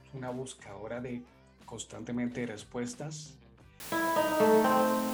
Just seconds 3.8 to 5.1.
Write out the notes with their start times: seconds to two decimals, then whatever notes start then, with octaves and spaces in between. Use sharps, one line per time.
3.92 E4
4.16 D#4
4.40 A3
4.64 C4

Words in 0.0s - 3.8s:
una buscadora de constantemente respuestas.